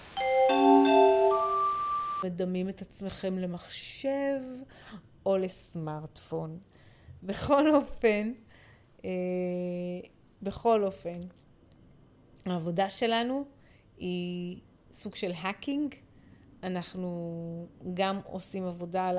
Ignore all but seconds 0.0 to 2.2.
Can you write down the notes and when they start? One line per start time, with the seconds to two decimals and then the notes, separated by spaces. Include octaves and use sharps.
0.17 C5 G5
0.49 C#4 G4 F5 G5 A5
0.85 G4 E5 F5 A5
1.31 D6